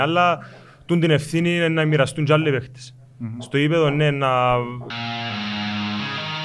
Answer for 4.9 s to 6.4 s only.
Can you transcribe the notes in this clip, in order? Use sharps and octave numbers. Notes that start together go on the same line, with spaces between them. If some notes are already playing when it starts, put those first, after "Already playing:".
Already playing: A#2
G#2
C#3
D#3